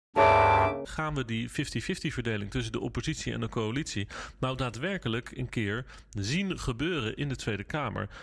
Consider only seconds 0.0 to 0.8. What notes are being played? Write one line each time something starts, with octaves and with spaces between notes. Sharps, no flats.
D2 G2 C#3 A#3 E5 A5 D6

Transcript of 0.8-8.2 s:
Gaan we die 50-50 verdeling tussen de oppositie en de coalitie nou daadwerkelijk een keer zien gebeuren in de Tweede Kamer?